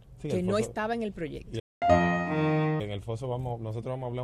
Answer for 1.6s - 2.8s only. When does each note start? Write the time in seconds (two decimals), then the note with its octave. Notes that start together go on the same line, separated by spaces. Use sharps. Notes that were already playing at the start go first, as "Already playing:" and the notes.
1.82 F5
1.89 F2 D#5
2.28 D#3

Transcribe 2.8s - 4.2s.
en el foso vamos, nosotros vamos a hablar